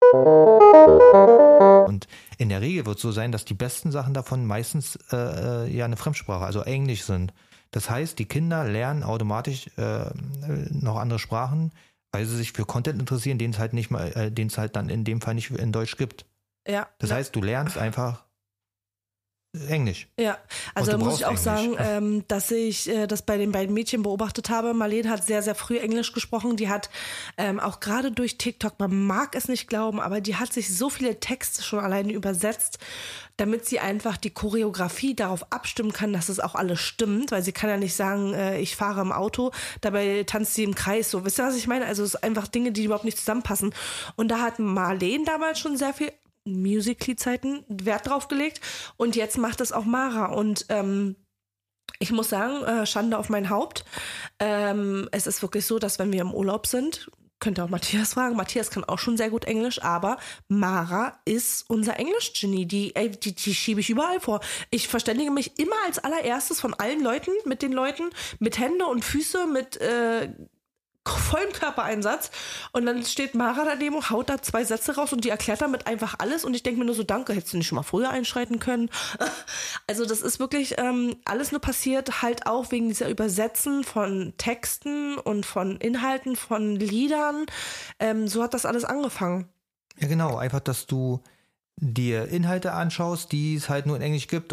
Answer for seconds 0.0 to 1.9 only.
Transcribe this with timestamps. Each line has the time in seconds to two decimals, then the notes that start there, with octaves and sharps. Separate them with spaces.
0.02 B4
0.13 C3
0.26 D#3
0.46 A3
0.60 G#4
0.73 D#4
0.87 D#2
1.00 B4
1.14 G3
1.27 A#3
1.39 D4
1.60 G3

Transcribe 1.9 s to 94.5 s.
Und in der Regel wird es so sein, dass die besten Sachen davon meistens äh, äh, ja eine Fremdsprache, also Englisch sind. Das heißt, die Kinder lernen automatisch äh, noch andere Sprachen, weil sie sich für Content interessieren, den es halt nicht mal, äh, den es halt dann in dem Fall nicht in Deutsch gibt. Ja. Das heißt, du lernst einfach Englisch. Ja, also da muss ich auch Englisch. sagen, ähm, dass ich äh, das bei den beiden Mädchen beobachtet habe. Marlene hat sehr, sehr früh Englisch gesprochen. Die hat ähm, auch gerade durch TikTok, man mag es nicht glauben, aber die hat sich so viele Texte schon alleine übersetzt, damit sie einfach die Choreografie darauf abstimmen kann, dass es auch alles stimmt, weil sie kann ja nicht sagen, äh, ich fahre im Auto, dabei tanzt sie im Kreis. So, wisst ihr, was ich meine? Also es ist einfach Dinge, die überhaupt nicht zusammenpassen. Und da hat Marlene damals schon sehr viel Musically-Zeiten Wert drauf gelegt und jetzt macht es auch Mara und ähm, ich muss sagen, äh, Schande auf mein Haupt. Ähm, es ist wirklich so, dass wenn wir im Urlaub sind, könnt ihr auch Matthias fragen. Matthias kann auch schon sehr gut Englisch, aber Mara ist unser Englisch-Genie. Die, ey, die, die schiebe ich überall vor. Ich verständige mich immer als allererstes von allen Leuten, mit den Leuten, mit Hände und Füße, mit äh, vollen Körpereinsatz. Und dann steht Mara daneben und haut da zwei Sätze raus und die erklärt damit einfach alles. Und ich denke mir nur so, danke, hättest du nicht schon mal früher einschreiten können. Also das ist wirklich ähm, alles nur passiert, halt auch wegen dieser Übersetzen von Texten und von Inhalten, von Liedern. Ähm, so hat das alles angefangen. Ja, genau. Einfach, dass du dir Inhalte anschaust, die es halt nur in Englisch gibt.